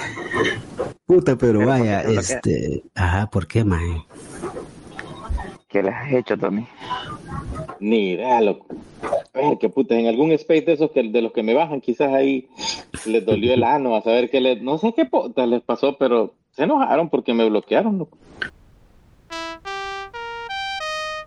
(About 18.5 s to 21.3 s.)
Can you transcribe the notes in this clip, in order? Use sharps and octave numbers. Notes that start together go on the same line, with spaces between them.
E4
G4
A#4
G5
D#5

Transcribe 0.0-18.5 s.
Puta, pero Pero vaya, este, ajá, ¿por qué, maje? ¿Qué les has hecho, Tommy? Idea, loco. Ay, qué puta, en algún space de esos que, de los que me bajan, quizás ahí les dolió el ano a saber que les, no sé qué les pasó, pero se enojaron porque me bloquearon, loco.